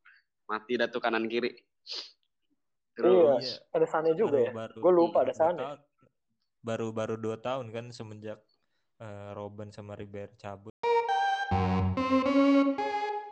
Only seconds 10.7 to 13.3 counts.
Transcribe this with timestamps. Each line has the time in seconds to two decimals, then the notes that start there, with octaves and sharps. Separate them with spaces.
10.84 A#4
11.09 G5
11.51 F#2
11.97 C4
12.26 C#4
12.78 G#4